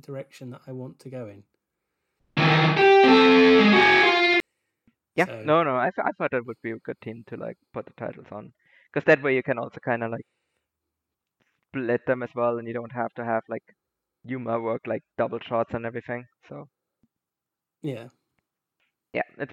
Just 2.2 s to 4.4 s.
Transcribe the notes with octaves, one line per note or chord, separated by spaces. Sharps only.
D#3 E3
G4
C4 A4
G#3
F#4 G#4
F4